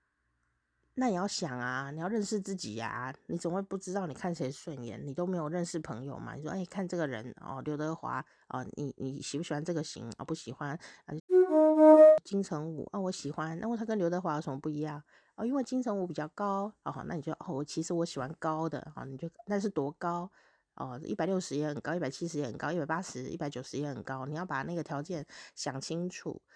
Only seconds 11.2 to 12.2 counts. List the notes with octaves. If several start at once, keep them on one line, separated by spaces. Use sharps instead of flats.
F#4
D#4
D#4
D#5